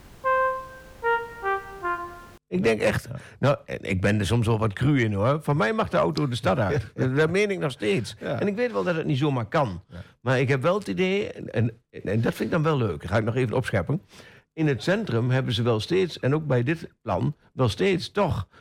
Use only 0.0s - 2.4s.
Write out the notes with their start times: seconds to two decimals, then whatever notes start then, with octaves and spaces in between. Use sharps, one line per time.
0.25 C5
1.03 A#4
1.43 G4
1.83 F4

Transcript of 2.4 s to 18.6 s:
Ik denk echt. Nou, ik ben er soms wel wat cru in hoor. Van mij mag de auto de stad uit. Dat meen ik nog steeds. En ik weet wel dat het niet zomaar kan. Maar ik heb wel het idee, en, en, en dat vind ik dan wel leuk. Dat ga ik nog even opscheppen. In het centrum hebben ze wel steeds, en ook bij dit plan, wel steeds toch